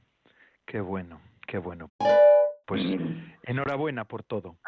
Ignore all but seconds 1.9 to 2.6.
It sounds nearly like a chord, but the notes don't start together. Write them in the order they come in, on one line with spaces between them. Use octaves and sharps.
G#5 D5 B4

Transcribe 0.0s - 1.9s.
Qué bueno, qué bueno.